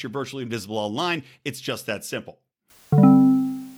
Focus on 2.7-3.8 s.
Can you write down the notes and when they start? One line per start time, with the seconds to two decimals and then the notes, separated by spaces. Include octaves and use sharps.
2.92 D3
2.98 G3
3.03 C4